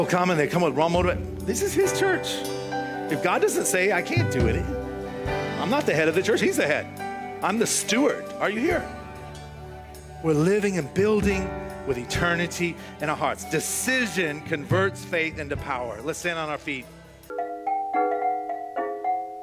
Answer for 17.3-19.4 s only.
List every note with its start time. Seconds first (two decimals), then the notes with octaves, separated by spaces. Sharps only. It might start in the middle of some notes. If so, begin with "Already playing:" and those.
Already playing: D#4 G#4 B4
17.38 F5
17.67 G5
17.94 D#4 G#4 B4 F#5
18.11 F5
18.22 F#5
18.49 F5
18.76 E4 G#4 C5 F5
19.04 F#5